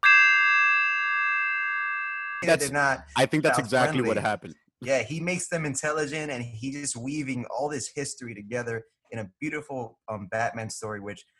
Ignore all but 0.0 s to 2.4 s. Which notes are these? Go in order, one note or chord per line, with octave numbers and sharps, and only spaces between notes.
D6 G6 G#6 C7 E7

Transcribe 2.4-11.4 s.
say that they're not I think that's exactly what happened. yeah he makes them intelligent and he just weaving all this history together in a beautiful um batman story which